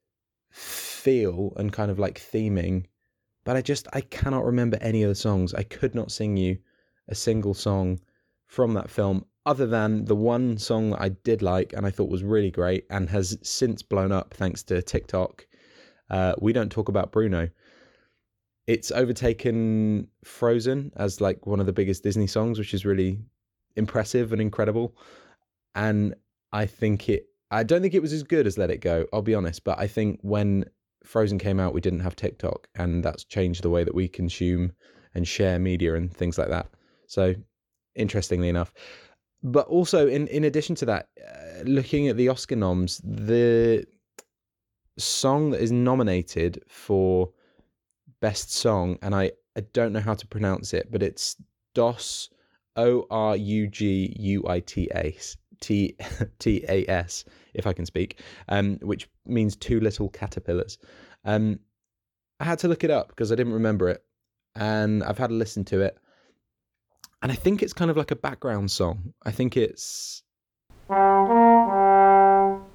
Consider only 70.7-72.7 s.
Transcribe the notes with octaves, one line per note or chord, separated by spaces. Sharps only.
G3
A#3
G3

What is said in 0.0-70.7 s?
feel and kind of like theming, but I just I cannot remember any of the songs. I could not sing you a single song from that film other than the one song that I did like and I thought was really great and has since blown up thanks to TikTok. Uh, we don't talk about Bruno. It's overtaken Frozen as like one of the biggest Disney songs, which is really impressive and incredible. And I think it. I don't think it was as good as Let It Go. I'll be honest, but I think when Frozen came out, we didn't have TikTok, and that's changed the way that we consume and share media and things like that. So, interestingly enough, but also in in addition to that, uh, looking at the Oscar noms, the song that is nominated for best song, and I I don't know how to pronounce it, but it's Dos O R U G U I T A T T A S, if I can speak, um, which means two little caterpillars. Um, I had to look it up because I didn't remember it, and I've had a listen to it, and I think it's kind of like a background song. I think it's